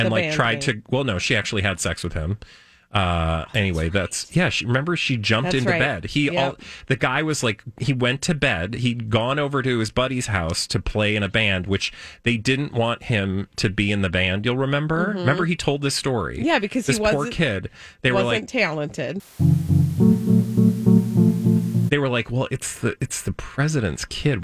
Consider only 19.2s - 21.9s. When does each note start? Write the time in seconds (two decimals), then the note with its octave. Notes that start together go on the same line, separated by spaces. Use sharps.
19.40 F#2 C#3 E3
19.69 F#2 C#3 E3
19.98 A#2 F#3 A3
20.27 A#2 F#3 A3
20.57 A#2 F#3 A3
20.86 A#2 F#3 A3
21.15 A#2 F3 A3
21.45 A#2 F3 A3
21.75 A#2 F3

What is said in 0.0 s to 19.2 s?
The like tried thing. to. Well, no, she actually had sex with him. Uh, anyway, that's yeah. She remember she jumped That's into right. bed. He Yep. all the guy was like he went to bed. He'd gone over to his buddy's house to play in a band, which they didn't want him to be in the band. You'll remember. Remember he told this story. Mm-hmm. Yeah, because he this poor kid. They were like talented.